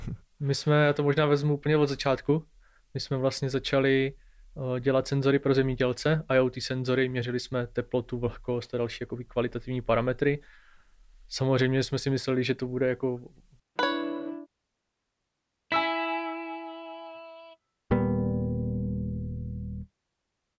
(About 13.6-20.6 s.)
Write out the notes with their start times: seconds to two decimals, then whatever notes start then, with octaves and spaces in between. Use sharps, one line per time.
13.79 D4 E4 B4 C#5
15.72 E4 G#5 E6 B6
17.91 D#1 A#2 G3 B3